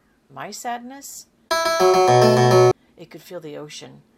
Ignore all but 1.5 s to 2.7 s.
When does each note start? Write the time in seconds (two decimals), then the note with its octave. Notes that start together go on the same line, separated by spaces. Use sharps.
1.51 E4
1.65 E4
1.80 F#3
1.94 F#3
2.08 B2
2.22 A3
2.37 B2
2.51 F#3